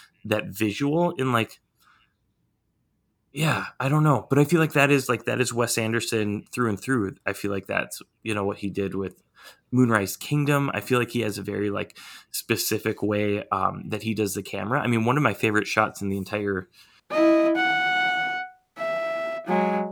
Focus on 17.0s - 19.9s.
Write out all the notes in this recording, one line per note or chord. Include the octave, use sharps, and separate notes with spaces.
E4 D#5
F#5
E5
F#3 G#3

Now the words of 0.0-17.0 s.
that visual in like yeah i don't know. But i feel like that is like that is wes anderson through and through. I feel like that's you know what he did with moonrise kingdom. I feel like he has a very like specific way um, that he does the camera. I mean one of my favorite shots in the entire